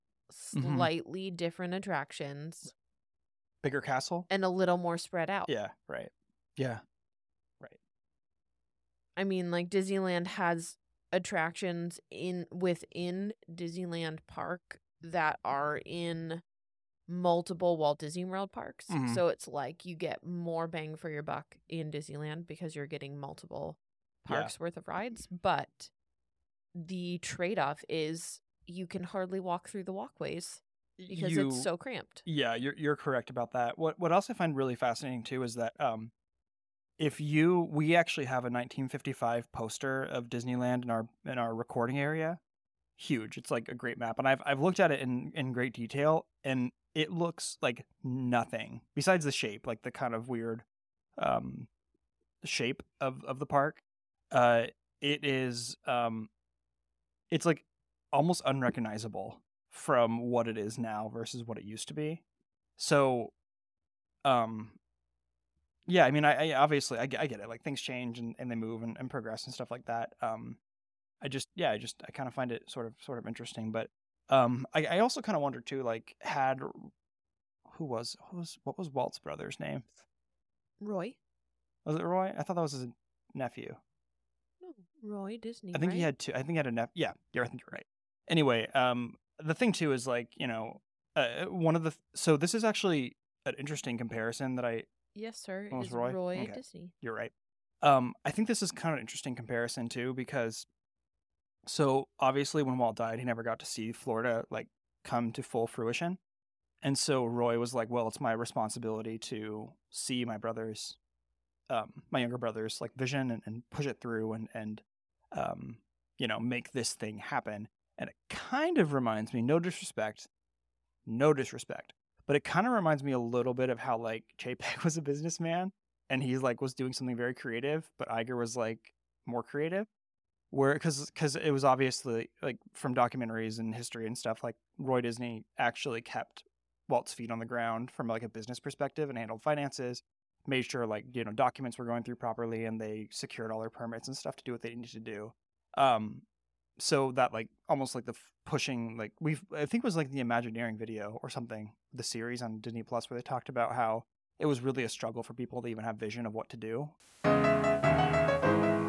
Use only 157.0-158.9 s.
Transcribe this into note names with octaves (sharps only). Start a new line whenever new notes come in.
E2 C#3 G#3 D#5
E5
E5
E1 D#2 C#3 E5
F#5
E5
C#5
G#1 G#2 E3 G#3 C5
E5